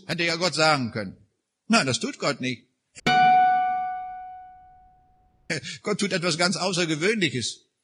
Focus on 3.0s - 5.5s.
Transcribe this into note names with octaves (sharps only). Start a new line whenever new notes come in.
F#5 D6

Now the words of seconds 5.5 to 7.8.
Gott tut etwas ganz Außergewöhnliches.